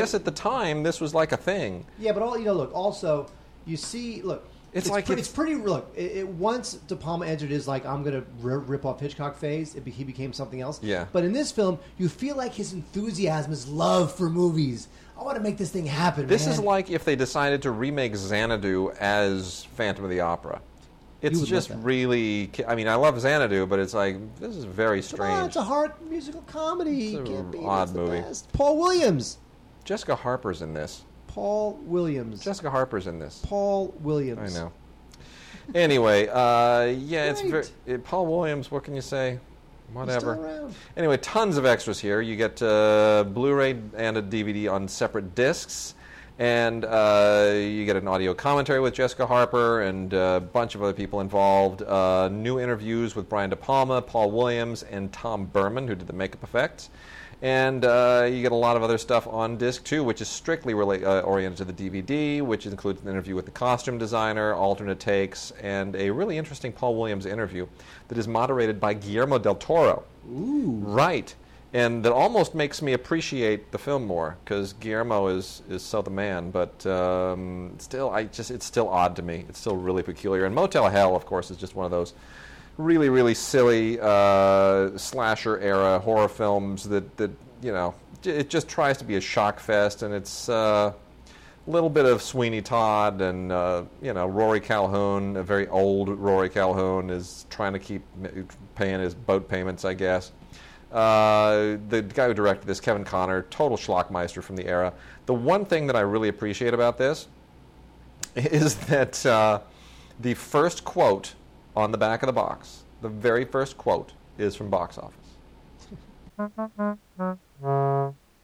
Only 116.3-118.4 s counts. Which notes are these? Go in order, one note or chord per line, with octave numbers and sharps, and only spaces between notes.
G#3
A3
G#3
F#3
C#3